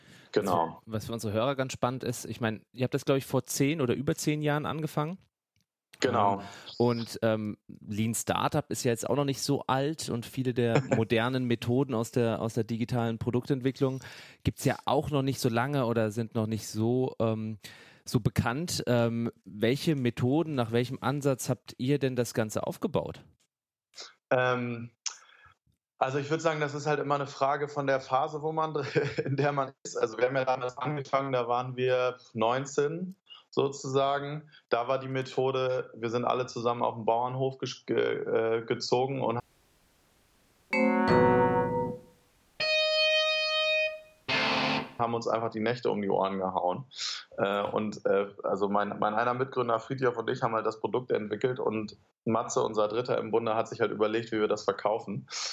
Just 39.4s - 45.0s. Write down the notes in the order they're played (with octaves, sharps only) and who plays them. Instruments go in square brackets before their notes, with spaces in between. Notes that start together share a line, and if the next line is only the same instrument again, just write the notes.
[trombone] F#3 [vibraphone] A3 C4 C5
[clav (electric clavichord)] G#1 F2 B2 [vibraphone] B4 A#5
[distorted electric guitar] D#5
D2 C3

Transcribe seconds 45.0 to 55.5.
haben uns einfach die Nächte um die Ohren gehauen. Äh, und äh, also mein, mein einer Mitgründer Friedhof und ich haben halt das Produkt entwickelt und Matze, unser Dritter im Bunde, hat sich halt überlegt, wie wir das verkaufen.